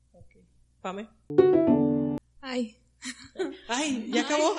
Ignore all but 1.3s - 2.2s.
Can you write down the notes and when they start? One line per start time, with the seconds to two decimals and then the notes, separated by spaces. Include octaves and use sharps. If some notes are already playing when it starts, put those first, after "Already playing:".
Already playing: D3
1.38 F#4
1.53 E4
1.67 E2 D3 D4